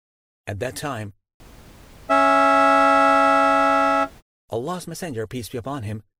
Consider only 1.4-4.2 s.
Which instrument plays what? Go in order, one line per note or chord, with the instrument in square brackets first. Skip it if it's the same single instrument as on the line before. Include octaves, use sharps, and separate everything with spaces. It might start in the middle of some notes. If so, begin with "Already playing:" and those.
[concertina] C#4 E5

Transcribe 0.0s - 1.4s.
At that time,